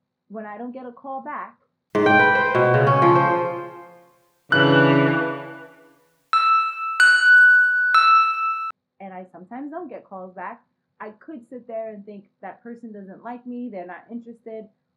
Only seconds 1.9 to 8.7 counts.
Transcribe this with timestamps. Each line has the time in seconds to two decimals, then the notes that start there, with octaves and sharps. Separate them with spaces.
1.95 G#2
2.06 G5
2.19 B4
2.35 C5
2.55 B2
2.74 C#3
2.87 C#4
3.02 F3
3.15 C5
4.52 C#3 E3 D4 F#6
6.33 E6
7.00 F#6
7.95 E6